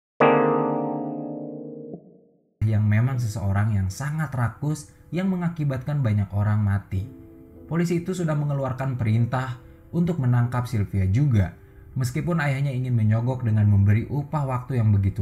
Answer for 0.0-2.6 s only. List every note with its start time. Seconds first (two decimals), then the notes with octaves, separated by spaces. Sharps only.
0.20 D3 D#3 A#3 C4 D4 G#4